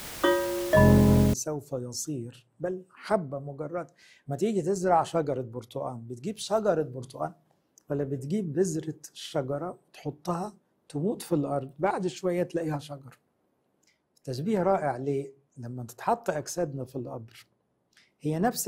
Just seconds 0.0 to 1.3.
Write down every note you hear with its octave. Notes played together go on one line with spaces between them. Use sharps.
F4 C#5 D#6
F1 G#3 D#5 B5